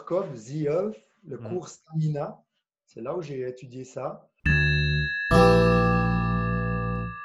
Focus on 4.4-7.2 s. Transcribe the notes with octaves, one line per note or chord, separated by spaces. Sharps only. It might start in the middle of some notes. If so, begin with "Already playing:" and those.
D2 G#6 A6 E7
A#1 E3 G4 D6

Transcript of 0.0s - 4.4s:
Cobb, The Health, le Mhm. cours Stamina. C'est là où j'ai étudié ça.